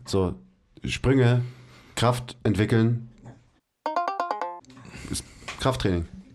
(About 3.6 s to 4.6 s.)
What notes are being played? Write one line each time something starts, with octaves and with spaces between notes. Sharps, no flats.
D#4
F4
G4
F4
G#3
F3